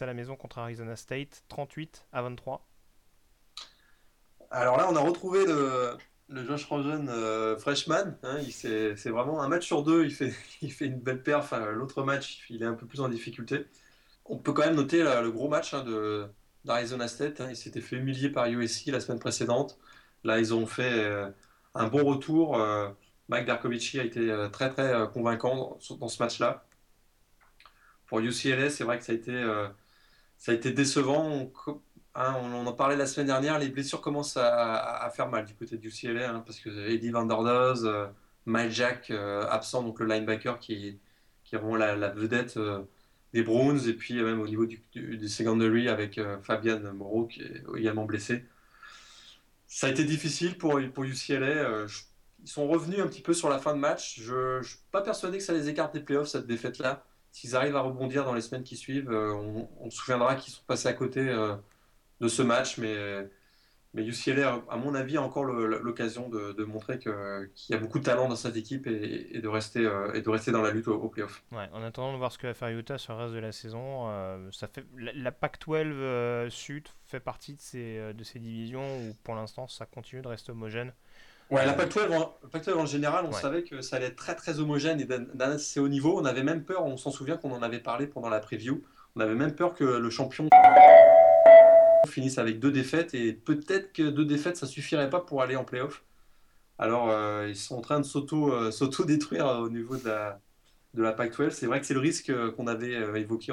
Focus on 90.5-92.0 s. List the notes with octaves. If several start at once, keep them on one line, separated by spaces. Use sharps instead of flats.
F#5
F#5
D5
E5
E5